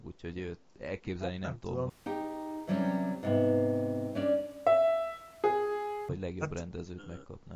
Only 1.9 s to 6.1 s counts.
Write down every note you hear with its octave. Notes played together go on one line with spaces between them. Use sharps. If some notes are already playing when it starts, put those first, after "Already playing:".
D#4 G4 G5
C3 E3 F#3 G3 C4 C#4
G#2 C3 B3
C#4 D4 D5
E5
G#4